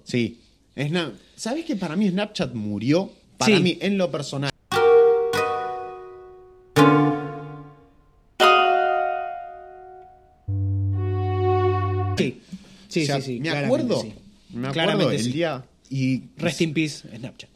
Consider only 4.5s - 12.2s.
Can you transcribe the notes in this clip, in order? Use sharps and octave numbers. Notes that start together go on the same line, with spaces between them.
F#4 G4 A#4
F#4 B4 D#5
D3 B3 C#4 F4
F#4 D#5 F5 D#6
G2
F#4